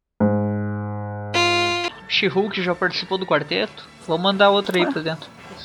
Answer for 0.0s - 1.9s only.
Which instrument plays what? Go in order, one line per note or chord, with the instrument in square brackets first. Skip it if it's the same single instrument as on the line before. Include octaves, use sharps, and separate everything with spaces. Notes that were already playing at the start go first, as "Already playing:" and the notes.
[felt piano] G#2
[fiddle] F4